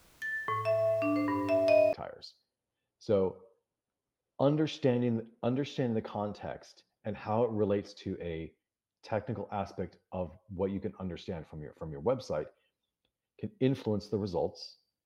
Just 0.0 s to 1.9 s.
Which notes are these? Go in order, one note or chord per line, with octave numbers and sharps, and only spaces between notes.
A6
A2
E5
D4
C5
G2
E5
D#5